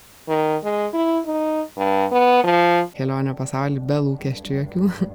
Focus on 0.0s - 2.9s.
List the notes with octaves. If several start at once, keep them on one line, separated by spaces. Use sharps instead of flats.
D#3
G#3
E4
D#4
G2
B3
F3